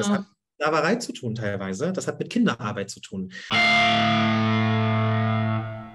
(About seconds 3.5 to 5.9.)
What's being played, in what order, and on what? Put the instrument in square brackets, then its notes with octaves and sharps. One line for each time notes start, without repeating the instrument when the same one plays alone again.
[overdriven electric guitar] A2 F5